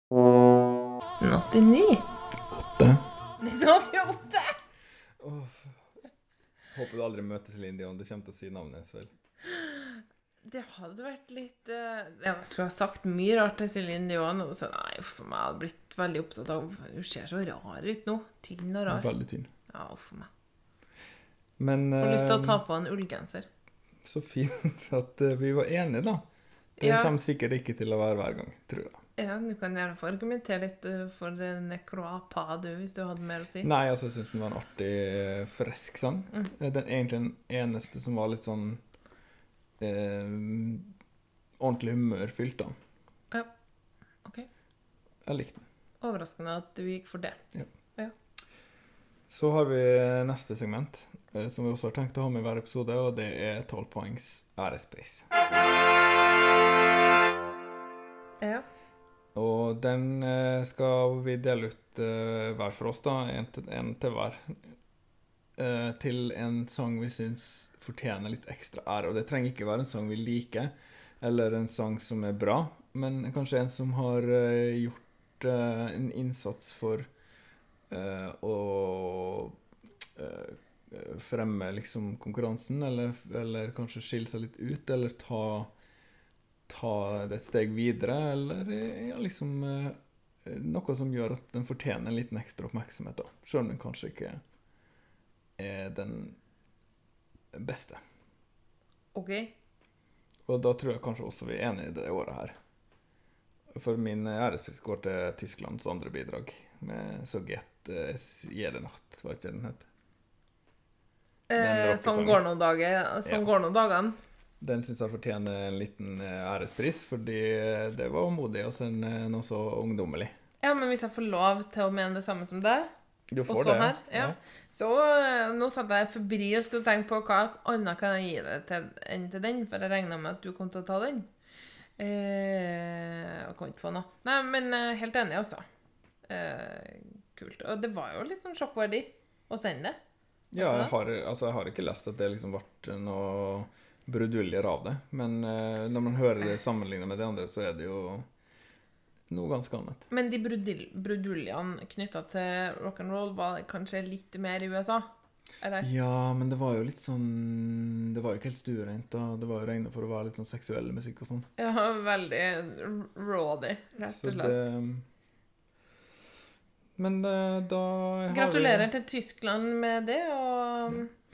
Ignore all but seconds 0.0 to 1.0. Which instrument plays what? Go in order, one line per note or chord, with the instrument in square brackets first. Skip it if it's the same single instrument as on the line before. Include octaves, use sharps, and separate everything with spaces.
[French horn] B2